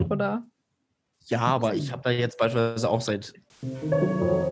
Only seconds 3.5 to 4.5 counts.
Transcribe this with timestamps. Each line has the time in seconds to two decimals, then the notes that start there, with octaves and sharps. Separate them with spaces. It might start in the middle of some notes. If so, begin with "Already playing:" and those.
3.62 C3
3.82 D#3
3.92 C#5
4.02 F#3
4.21 F2